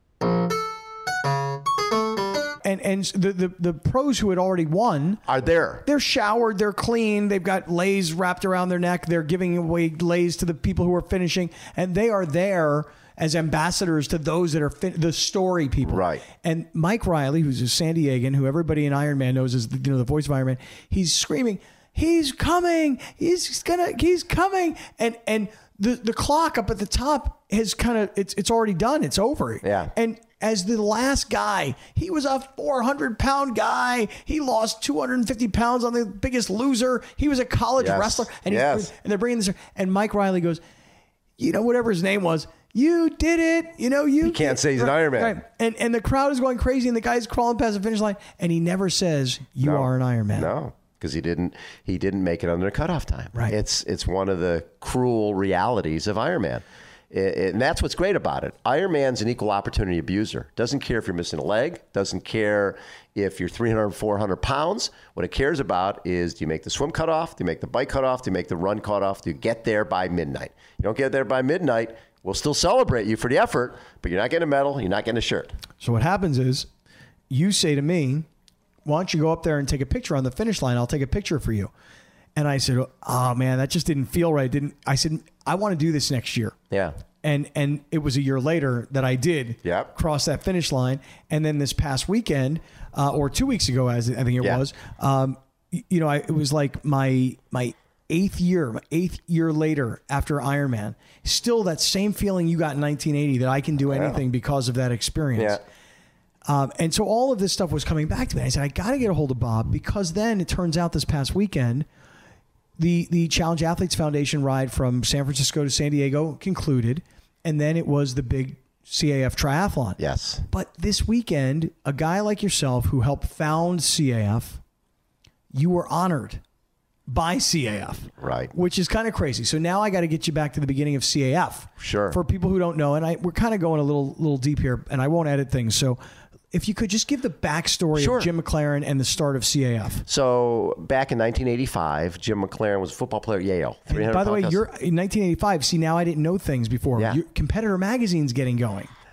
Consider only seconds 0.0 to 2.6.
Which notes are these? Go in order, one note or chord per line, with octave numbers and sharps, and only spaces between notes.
A#1
A4
F#5
C#3
C#6
G#4
A3
G3
D4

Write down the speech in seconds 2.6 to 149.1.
And and the, the the pros who had already won, Are there? they're showered, they're clean, they've got lays wrapped around their neck, they're giving away lays to the people who are finishing, and they are there as ambassadors to those that are fin- the story people. Right. And Mike Riley, who's a San Diegan, who everybody in Iron Man knows is the, you know the voice of Iron Man, he's screaming, "He's coming! He's gonna! He's coming!" And and the the clock up at the top has kind of it's it's already done. It's over. Yeah. And as the last guy, he was a 400 pound guy. He lost 250 pounds on the Biggest Loser. He was a college Yes. wrestler, and Yes. he's, and they're bringing this. And Mike Riley goes, you know, whatever his name was, you did it. You know, you can't say he's an Iron Man. right. And and the crowd is going crazy, and the guy's crawling past the finish line, and he never says you No. are an Iron Man. No, because he didn't. He didn't make it under the cutoff time. Right. It's it's one of the cruel realities of Iron Man. It- it- and that's what's great about it. Iron Man's an equal opportunity abuser. Doesn't care if you're missing a leg. Doesn't care if you're 300, 400 pounds. What it cares about is do you make the swim cutoff? Do you make the bike cutoff? Do you make the run cutoff? Do you get there by midnight? You don't get there by midnight. We'll still celebrate you for the effort, but you're not getting a medal. You're not getting a shirt. So what happens is, you say to me, "Why don't you go up there and take a picture on the finish line? I'll take a picture for you." And I said, "Oh man, that just didn't feel right." Didn't I said I want to do this next year. Yeah. And and it was a year later that I did Yep. cross that finish line. And then this past weekend, uh, or two weeks ago, as I think it Yeah. was, um, you know, I, it was like my my eighth year, my eighth year later after Ironman, still that same feeling you got in 1980 that I can do anything because of that experience. Yeah. Um, and so all of this stuff was coming back to me. I said, I got to get a hold of Bob because then it turns out this past weekend, the the Challenge Athletes Foundation ride from San Francisco to San Diego concluded, and then it was the big CAF triathlon. Yes. But this weekend, a guy like yourself who helped found CAF, you were honored by CAF. Right. Which is kind of crazy. So now I got to get you back to the beginning of CAF. Sure. For people who don't know, and I we're kind of going a little little deep here, and I won't edit things. So if you could just give the backstory Sure. of Jim MacLaren and the start of CAF. So back in 1985, Jim MacLaren was a football player at Yale. By the way, you're in 1985. See, now I didn't know things before. Yeah. Your competitor magazine's getting going.